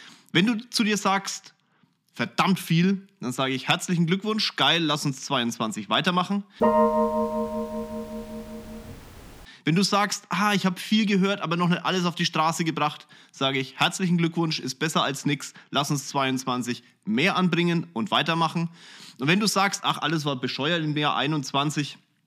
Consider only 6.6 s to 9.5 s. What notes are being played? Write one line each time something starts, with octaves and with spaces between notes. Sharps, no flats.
A3 A#4 D#5 A#5 C6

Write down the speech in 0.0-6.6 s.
Wenn du zu dir sagst, verdammt viel. Dann sage ich herzlichen Glückwunsch, geil, lass uns 22 weitermachen.